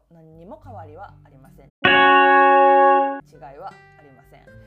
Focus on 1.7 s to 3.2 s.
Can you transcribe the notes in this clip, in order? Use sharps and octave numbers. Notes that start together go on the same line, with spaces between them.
C#4 F#4 C#5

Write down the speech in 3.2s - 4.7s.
違いはありません。